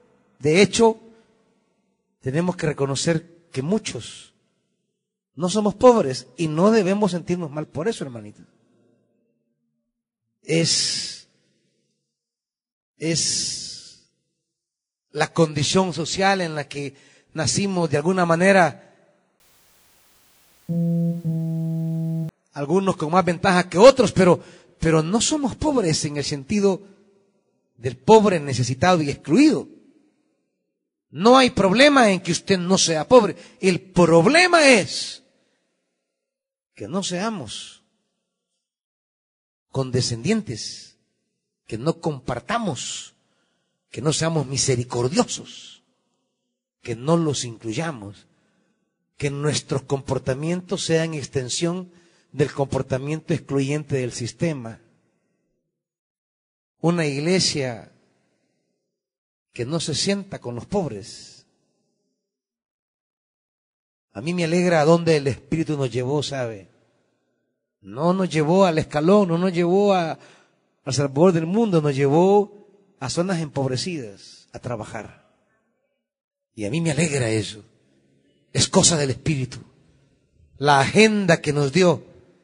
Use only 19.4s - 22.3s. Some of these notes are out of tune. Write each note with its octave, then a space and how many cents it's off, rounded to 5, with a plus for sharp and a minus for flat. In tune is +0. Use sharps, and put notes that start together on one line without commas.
E3 +40
E3 -25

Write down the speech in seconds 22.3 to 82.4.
algunos con más ventaja que otros, pero, pero no somos pobres en el sentido del pobre necesitado y excluido. No hay problema en que usted no sea pobre. El problema es que no seamos condescendientes, que no compartamos, que no seamos misericordiosos, que no los incluyamos, que nuestros comportamientos sean extensión del comportamiento excluyente del sistema. Una iglesia que no se sienta con los pobres. A mí me alegra a dónde el Espíritu nos llevó, ¿sabe? No nos llevó al escalón, no nos llevó a, al Salvador del mundo, nos llevó a zonas empobrecidas a trabajar. Y a mí me alegra eso. Es cosa del Espíritu. La agenda que nos dio